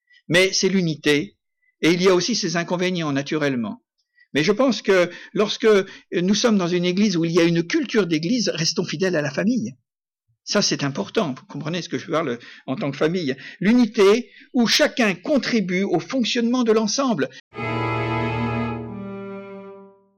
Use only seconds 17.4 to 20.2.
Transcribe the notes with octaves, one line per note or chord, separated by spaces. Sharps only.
D#2 A#2 A#3 E4 G#4 A4
G3